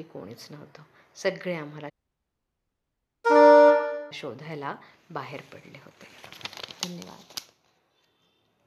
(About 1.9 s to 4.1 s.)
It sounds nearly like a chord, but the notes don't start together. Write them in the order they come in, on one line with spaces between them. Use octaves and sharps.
A#4 D4 D5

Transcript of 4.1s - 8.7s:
शोधायला बाहेर पडले होते. धन्यवाद.